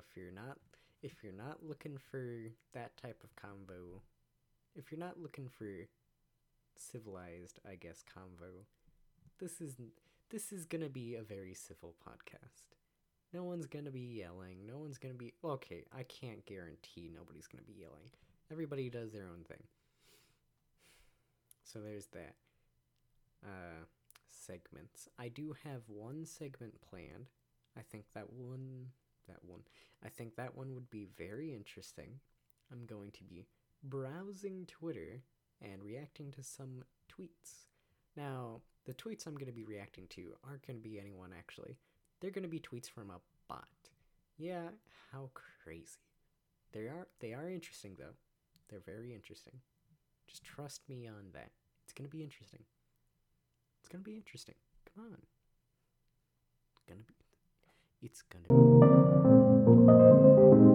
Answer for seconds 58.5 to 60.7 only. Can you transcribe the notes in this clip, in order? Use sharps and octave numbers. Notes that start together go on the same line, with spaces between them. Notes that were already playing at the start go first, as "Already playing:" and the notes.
Already playing: C3 D#3 A#3 A#4
D3 F3 C4 D5
A#2 G#3 C4
A#2 F3 A#3 A#4
C5
D#5
C5
D3 G#3 C4
C5
G4
A#2 G#3 C4 D#4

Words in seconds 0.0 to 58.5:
if you're not if you're not looking for that type of combo, if you're not looking for civilized, I guess, convo. this is this is gonna be a very civil podcast. No one's gonna be yelling. No one's gonna be okay. I can't guarantee nobody's gonna be yelling. Everybody does their own thing. So there's that. Uh, segments. I do have one segment planned. I think that one, that one, I think that one would be very interesting. I'm going to be browsing Twitter and reacting to some tweets. Now, the tweets I'm going to be reacting to aren't going to be anyone actually. They're going to be tweets from a bot. Yeah, how crazy. They are they are interesting though. They're very interesting. Just trust me on that. It's going to be interesting. It's going to be interesting. Come on. It's going to be It's going to